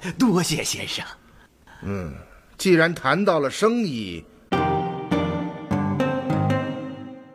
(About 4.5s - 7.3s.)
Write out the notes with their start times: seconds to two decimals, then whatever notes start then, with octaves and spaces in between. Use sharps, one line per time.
4.53 F2 C3 D#3 G4
5.11 F2 D#3 D4
5.71 G2 D3
6.00 C4
6.30 G#2 D#3
6.50 C4